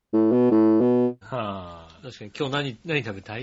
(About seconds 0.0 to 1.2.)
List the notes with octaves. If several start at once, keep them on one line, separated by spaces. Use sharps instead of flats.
A2
B2
A2
B2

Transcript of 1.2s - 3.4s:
は確かに今日何、何食べたい？